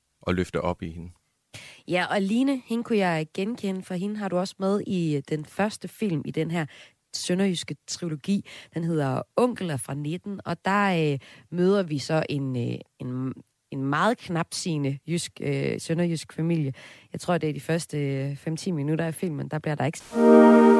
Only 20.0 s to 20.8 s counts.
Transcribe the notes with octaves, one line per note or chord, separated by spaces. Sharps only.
A#3 D#4 G4 A#4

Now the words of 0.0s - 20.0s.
at løfte op i hende. Ja, og Line, hende kunne jeg genkende, for hende har du også med i øh, den første film i den her sønderjyske trilogi. Den hedder Onkel fra 19, og der øh, møder vi så en, øh, en, en meget knapsigende jysk, øh, sønderjysk familie. Jeg tror, det er de første øh, 5-10 minutter af filmen, der bliver der ikke